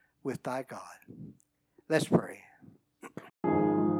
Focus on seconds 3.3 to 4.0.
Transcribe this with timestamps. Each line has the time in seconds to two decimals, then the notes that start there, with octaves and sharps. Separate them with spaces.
3.44 G#1 G#2 F3 G#4
3.78 F3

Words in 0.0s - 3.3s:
with thy God. Let's pray.